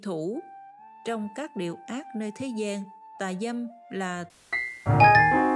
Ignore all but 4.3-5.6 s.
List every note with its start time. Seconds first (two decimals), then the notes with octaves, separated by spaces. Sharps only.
4.53 B6 C7
4.86 G#1 D2 A#2
5.00 G#4 D#5 G#5 G#6
5.15 D#2 A6 C7
5.31 C4 D#4 F#4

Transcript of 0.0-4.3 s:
thủ, trong các điều ác nơi thế gian, tà dâm là